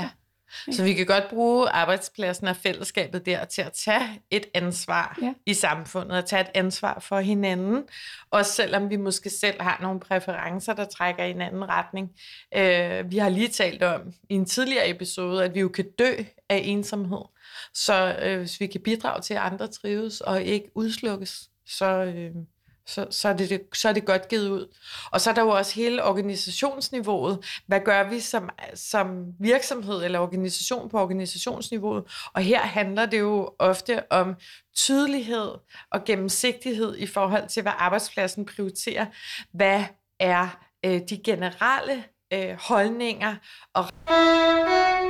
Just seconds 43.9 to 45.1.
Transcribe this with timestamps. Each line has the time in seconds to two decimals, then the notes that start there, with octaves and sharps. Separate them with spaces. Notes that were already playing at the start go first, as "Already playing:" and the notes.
44.09 E4
44.67 F#4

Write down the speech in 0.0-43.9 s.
Ja. Så vi kan godt bruge arbejdspladsen og fællesskabet der til at tage et ansvar ja. i samfundet, og tage et ansvar for hinanden, også selvom vi måske selv har nogle præferencer, der trækker i en anden retning. Øh, vi har lige talt om i en tidligere episode, at vi jo kan dø af ensomhed. Så øh, hvis vi kan bidrage til, at andre trives og ikke udslukkes, så, øh, så, så, er det, så er det godt givet ud. Og så er der jo også hele organisationsniveauet. Hvad gør vi som, som virksomhed eller organisation på organisationsniveauet? Og her handler det jo ofte om tydelighed og gennemsigtighed i forhold til, hvad arbejdspladsen prioriterer. Hvad er øh, de generelle øh, holdninger og